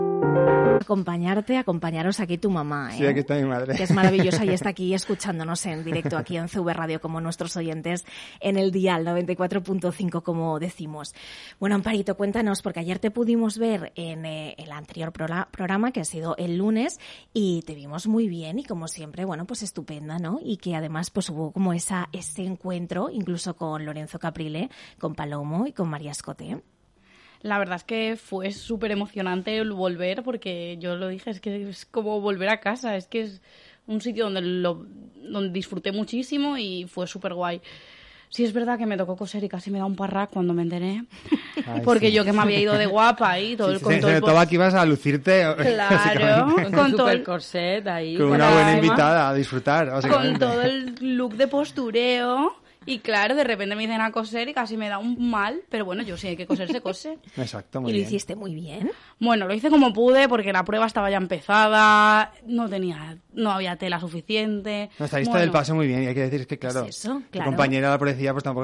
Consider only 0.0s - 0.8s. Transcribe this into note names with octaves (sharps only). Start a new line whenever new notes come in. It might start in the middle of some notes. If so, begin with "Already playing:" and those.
Already playing: F3 G4
D3 A#4
C5
G4 A#4
A#3 G#4 C5